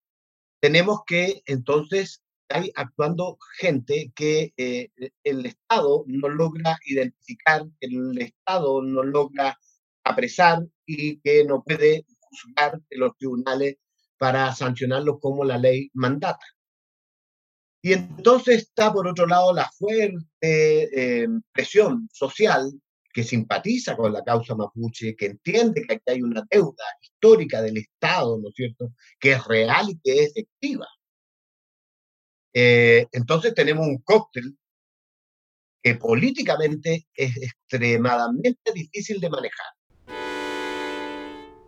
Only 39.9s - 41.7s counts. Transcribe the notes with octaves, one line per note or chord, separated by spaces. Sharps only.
G#2 D4 F4 F#4 G#4 A4 B4